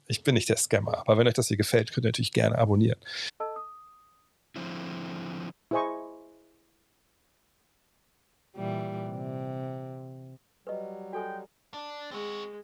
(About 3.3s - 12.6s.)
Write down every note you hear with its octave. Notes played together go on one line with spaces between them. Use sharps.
A4 D#5 A5 E6
D#6
D3 F3 C4 E4
E4 G#4 C5 D#5 G#5 C#6
A#2 E3 G3
C3
F#3 G3 B4 D#5
G#3 F#4 A4 G5 G#5
D4
G#3 C4 F#4